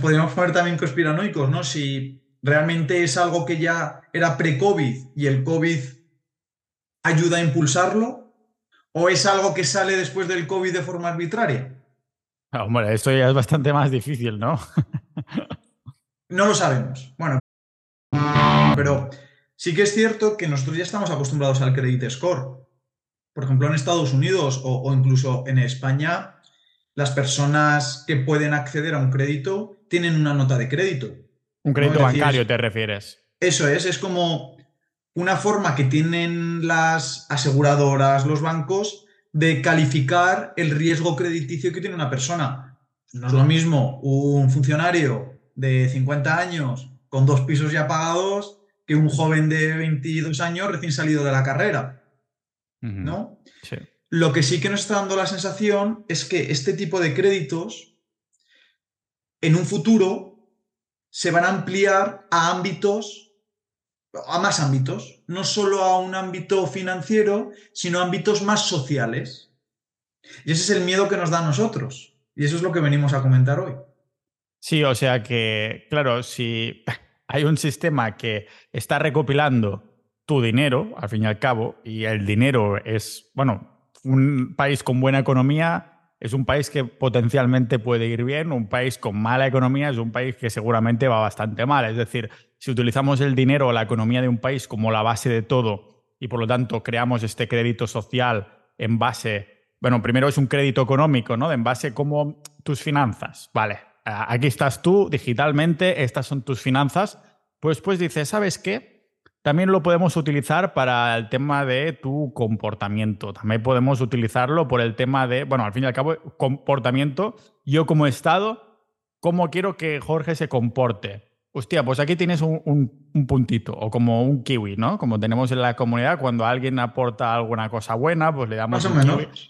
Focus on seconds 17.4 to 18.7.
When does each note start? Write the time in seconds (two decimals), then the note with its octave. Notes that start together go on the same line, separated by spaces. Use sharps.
18.14 D3
18.35 D2